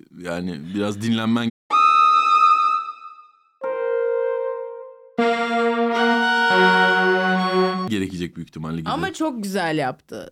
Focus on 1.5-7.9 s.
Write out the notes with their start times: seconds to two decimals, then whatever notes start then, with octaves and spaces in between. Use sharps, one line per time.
1.71 D#6 E6
3.63 A#4 C5
5.18 A#3 F5
5.91 A#4 F#5
6.50 F#3
7.37 C#6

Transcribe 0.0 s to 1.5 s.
yani biraz dinlenmen